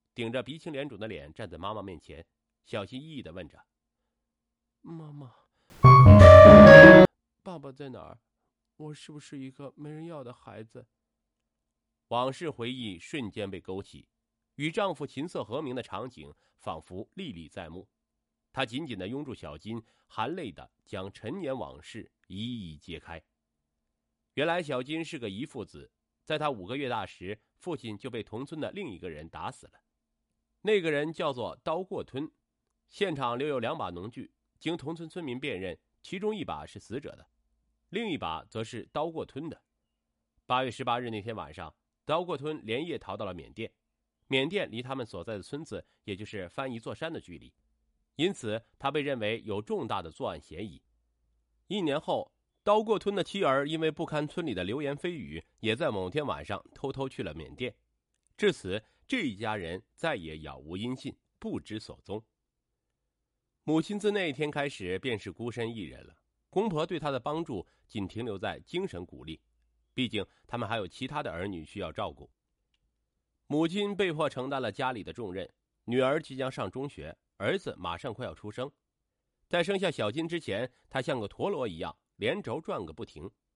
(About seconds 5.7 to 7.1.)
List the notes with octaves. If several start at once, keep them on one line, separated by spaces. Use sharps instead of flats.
C3 C#6
G2 G#3
F#2 D5 D#5
D2 G#3
D#3 C#5
F#3 E4